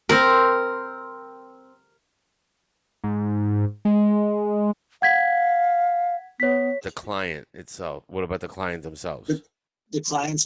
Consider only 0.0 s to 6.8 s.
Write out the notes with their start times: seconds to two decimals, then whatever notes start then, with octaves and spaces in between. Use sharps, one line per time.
0.09 C4 A#4 B5
3.04 G#2
3.85 G#3
5.02 F5 F#5 G#6 B6
6.40 B3 C#5 B6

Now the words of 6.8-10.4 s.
the client itself? What about the client themselves? The- the clients